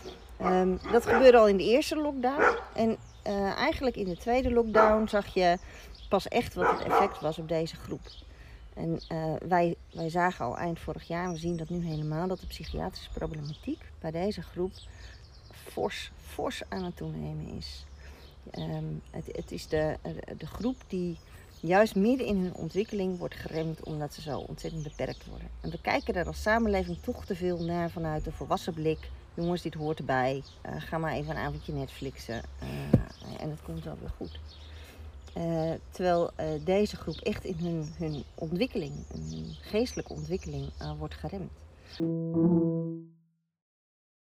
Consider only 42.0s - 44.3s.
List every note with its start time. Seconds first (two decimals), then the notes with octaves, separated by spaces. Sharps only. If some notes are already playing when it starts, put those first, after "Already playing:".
Already playing: E3
42.34 E3
42.42 F3
42.51 E3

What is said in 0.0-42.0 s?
Um, dat gebeurde al in de eerste lockdown. En uh, eigenlijk in de tweede lockdown zag je pas echt wat het effect was op deze groep. En uh, wij, wij zagen al eind vorig jaar, we zien dat nu helemaal, dat de psychiatrische problematiek bij deze groep fors, fors aan het toenemen is. Um, het, het, is de, de groep die juist midden in hun ontwikkeling wordt geremd omdat ze zo ontzettend beperkt worden. En we kijken daar als samenleving toch te veel naar vanuit de volwassen blik. Jongens, dit hoort erbij. Uh, ga maar even een avondje Netflixen. Uh, en het komt wel weer goed. Uh, terwijl deze groep echt in hun, hun ontwikkeling, hun geestelijke ontwikkeling, wordt geremd.